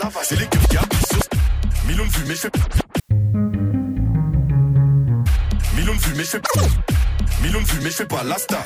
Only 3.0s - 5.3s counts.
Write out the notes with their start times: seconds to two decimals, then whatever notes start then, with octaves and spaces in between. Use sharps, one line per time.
3.10 G#2
3.34 G#3
3.54 G2
3.74 C4
3.96 A1
4.14 D#3
4.33 C2
4.49 C#3
4.76 C#3
5.08 A#2